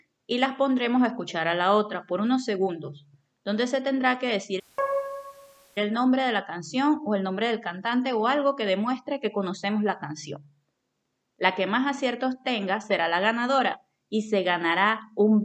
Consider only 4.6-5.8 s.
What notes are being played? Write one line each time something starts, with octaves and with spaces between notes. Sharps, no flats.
C#5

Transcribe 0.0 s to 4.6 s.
y las pondremos a escuchar a la otra por unos segundos, donde se tendrá que decir